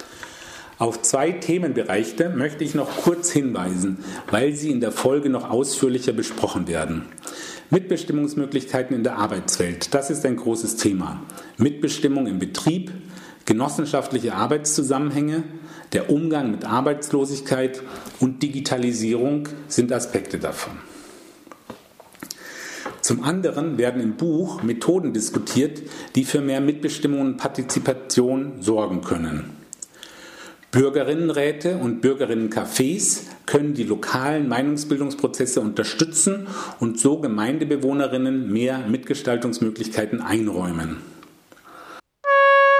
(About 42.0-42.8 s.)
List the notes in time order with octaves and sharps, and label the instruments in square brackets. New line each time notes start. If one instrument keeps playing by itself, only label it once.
[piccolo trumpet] C#5